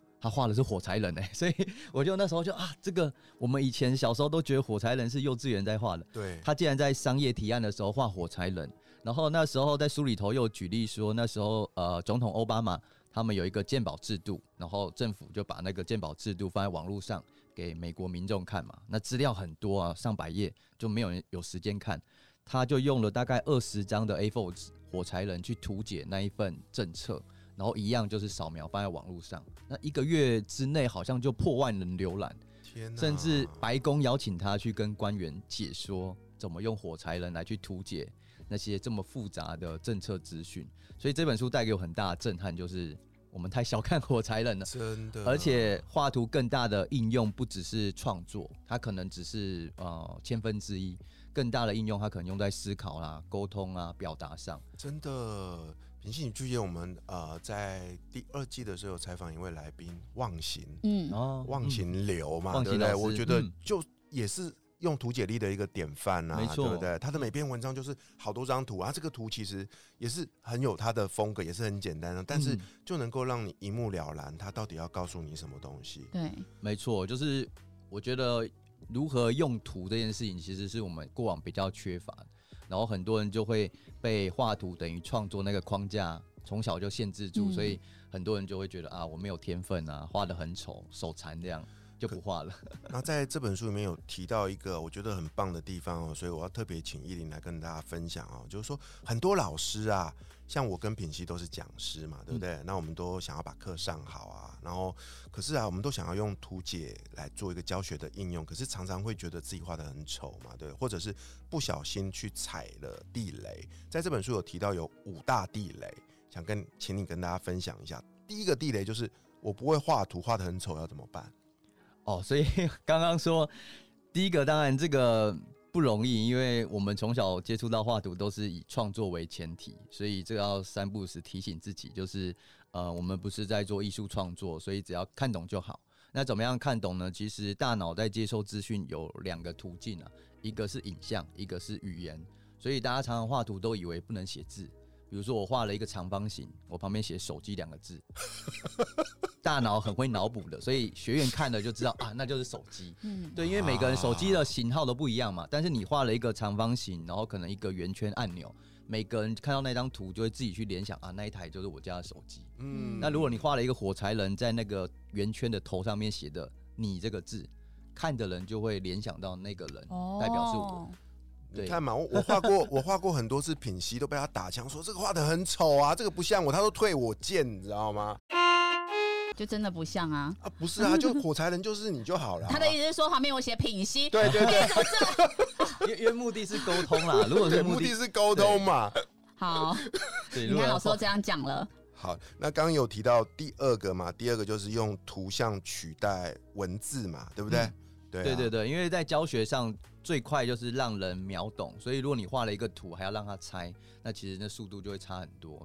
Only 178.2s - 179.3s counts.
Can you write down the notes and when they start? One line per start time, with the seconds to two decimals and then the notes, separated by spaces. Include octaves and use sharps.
178.32 F4
178.89 G#4